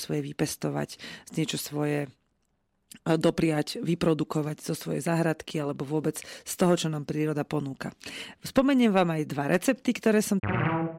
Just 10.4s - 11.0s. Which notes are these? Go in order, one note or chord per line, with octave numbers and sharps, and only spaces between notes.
G#2
F#3
A#2
D#3
E3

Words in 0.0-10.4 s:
svoje vypestovať, niečo svoje e, dopriať, vyprodukovať zo svojej záhradky alebo vôbec z toho, čo nám príroda ponúka. Spomeniem vám aj dva recepty, ktoré som